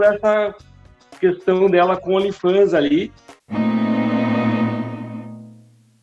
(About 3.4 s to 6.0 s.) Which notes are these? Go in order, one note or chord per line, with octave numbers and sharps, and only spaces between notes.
A#2 A3 B3 C4 D#4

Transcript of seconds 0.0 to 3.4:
essa questão dela com OnlyFans ali.